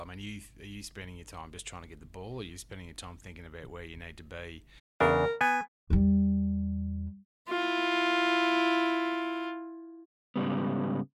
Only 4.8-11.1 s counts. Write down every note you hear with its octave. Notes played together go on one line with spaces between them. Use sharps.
E2 C#3 D4 A#4
B3 G#5
E2 G3
E4 F4
G#2 C#3 G3 B3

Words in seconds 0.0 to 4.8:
I mean, are you, are you spending your time just trying to get the ball, or are you spending your time thinking about where you need to be